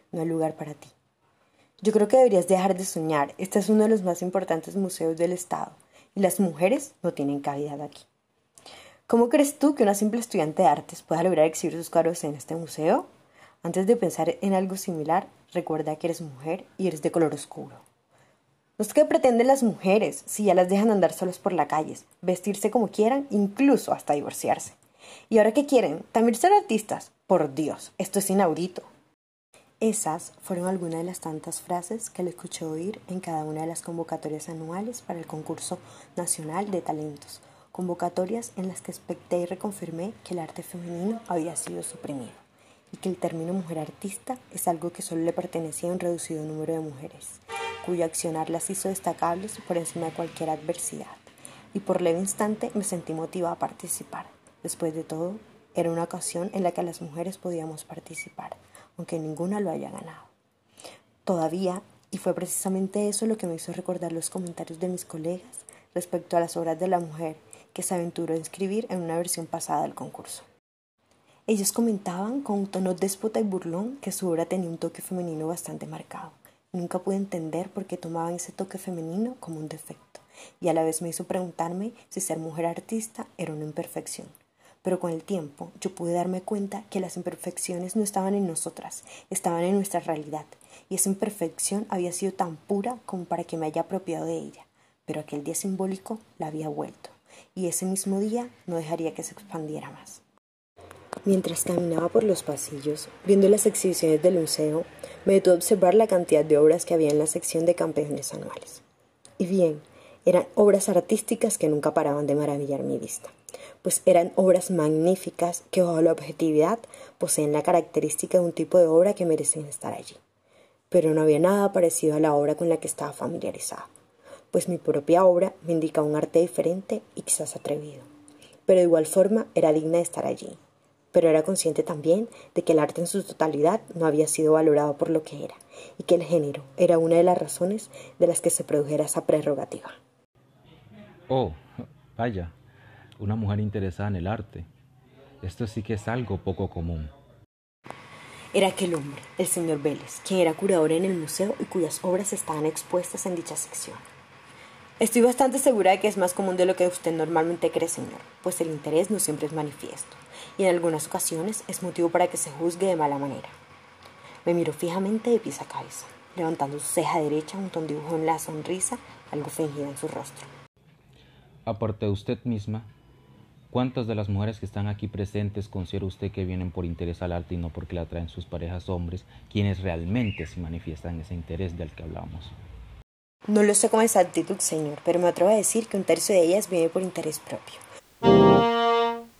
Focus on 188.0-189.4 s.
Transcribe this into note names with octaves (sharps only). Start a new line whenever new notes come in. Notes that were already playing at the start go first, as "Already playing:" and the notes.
E2 C3 D#3 G3 A#3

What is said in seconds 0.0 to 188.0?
No hay lugar para ti. Yo creo que deberías dejar de soñar. Este es uno de los más importantes museos del Estado. Y las mujeres no tienen cavidad aquí. ¿Cómo crees tú que una simple estudiante de artes pueda lograr exhibir sus cuadros en este museo? Antes de pensar en algo similar, recuerda que eres mujer y eres de color oscuro. No sé qué pretenden las mujeres si ya las dejan andar solas por la calle, vestirse como quieran, incluso hasta divorciarse. ¿Y ahora qué quieren? ¿También ser artistas? Por Dios, esto es inaudito. Esas fueron algunas de las tantas frases que le escuché oír en cada una de las convocatorias anuales para el concurso nacional de talentos, convocatorias en las que expecté y reconfirmé que el arte femenino había sido suprimido y que el término mujer artista es algo que solo le pertenecía a un reducido número de mujeres cuyo accionar las hizo destacables por encima de cualquier adversidad, y por leve instante me sentí motivada a participar. Después de todo, era una ocasión en la que las mujeres podíamos participar, aunque ninguna lo haya ganado. Todavía, y fue precisamente eso lo que me hizo recordar los comentarios de mis colegas respecto a las obras de la mujer que se aventuró a inscribir en una versión pasada del concurso. Ellos comentaban con un tono déspota y burlón que su obra tenía un toque femenino bastante marcado Nunca pude entender por qué tomaban ese toque femenino como un defecto, y a la vez me hizo preguntarme si ser mujer artista era una imperfección. Pero con el tiempo yo pude darme cuenta que las imperfecciones no estaban en nosotras, estaban en nuestra realidad, y esa imperfección había sido tan pura como para que me haya apropiado de ella. Pero aquel día simbólico la había vuelto, y ese mismo día no dejaría que se expandiera más. Mientras caminaba por los pasillos, viendo las exhibiciones del museo, me detuve a observar la cantidad de obras que había en la sección de campeones anuales. Y bien, eran obras artísticas que nunca paraban de maravillar mi vista, pues eran obras magníficas que bajo la objetividad poseen la característica de un tipo de obra que merecen estar allí. Pero no había nada parecido a la obra con la que estaba familiarizada. pues mi propia obra me indica un arte diferente y quizás atrevido. Pero de igual forma era digna de estar allí. Pero era consciente también de que el arte en su totalidad no había sido valorado por lo que era, y que el género era una de las razones de las que se produjera esa prerrogativa. Oh, vaya, una mujer interesada en el arte. Esto sí que es algo poco común. Era aquel hombre, el señor Vélez, quien era curador en el museo y cuyas obras estaban expuestas en dicha sección. Estoy bastante segura de que es más común de lo que usted normalmente cree, señor, pues el interés no siempre es manifiesto, y en algunas ocasiones es motivo para que se juzgue de mala manera. Me miró fijamente de pies a cabeza, levantando su ceja derecha junto a un dibujo en la sonrisa, algo fingida en su rostro. Aparte de usted misma, ¿cuántas de las mujeres que están aquí presentes considera usted que vienen por interés al arte y no porque la traen sus parejas hombres, quienes realmente se manifiestan ese interés del que hablamos? No lo sé con exactitud, señor, pero me atrevo a decir que un tercio de ellas viene por interés propio,